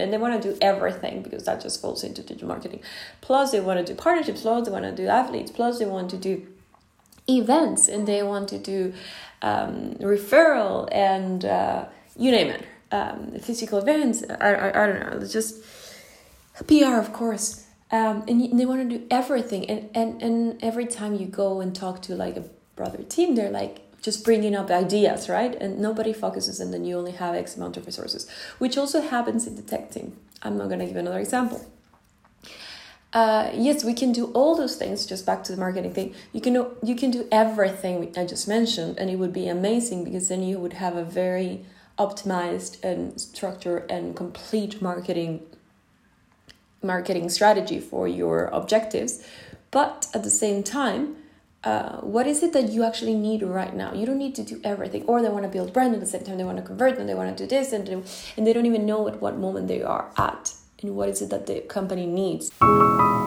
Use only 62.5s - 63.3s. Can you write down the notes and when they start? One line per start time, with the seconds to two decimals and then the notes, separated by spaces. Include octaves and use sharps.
62.61 E1 E2 C#3 G#3 C#6 E6
62.80 C#6 E6
62.99 B5 D#6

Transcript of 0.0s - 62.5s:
And they want to do everything because that just falls into digital marketing. Plus, they want to do partnerships, plus, they want to do athletes, plus, they want to do events, and they want to do um, referral and uh, you name it. Um, physical events, I, I, I don't know, it's just PR, of course. Um, and they want to do everything. And, and, and every time you go and talk to like a brother team, they're like, just bringing up ideas, right? And nobody focuses, and then you only have X amount of resources, which also happens in team. I'm not going to give another example. Uh, yes, we can do all those things. Just back to the marketing thing, you can do, you can do everything I just mentioned, and it would be amazing because then you would have a very optimized and structured and complete marketing marketing strategy for your objectives. But at the same time, uh, what is it that you actually need right now? You don't need to do everything, or they want to build brand at the same time. They want to convert, and they want to do this, and and they don't even know at what moment they are at, and what is it that the company needs